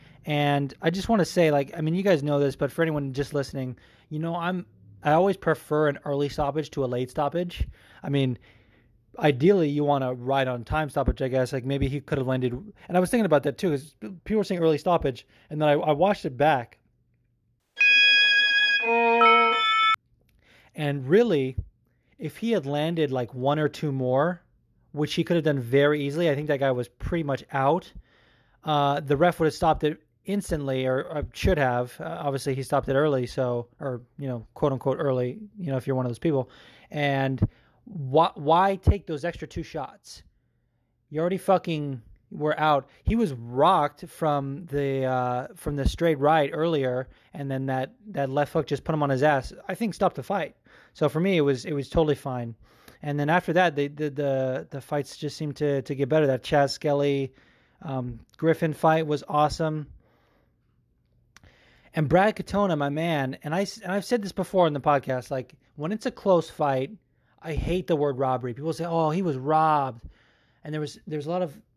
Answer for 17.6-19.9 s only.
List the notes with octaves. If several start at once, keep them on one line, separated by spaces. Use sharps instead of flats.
G#6 D#7
A#3
E6 C#7
A6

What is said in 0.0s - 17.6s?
And I just want to say, like, I mean, you guys know this, but for anyone just listening, you know, I'm I always prefer an early stoppage to a late stoppage. I mean, ideally you want to ride on time stoppage, I guess. Like maybe he could have landed, and I was thinking about that too, because people were saying early stoppage, and then I, I watched it back,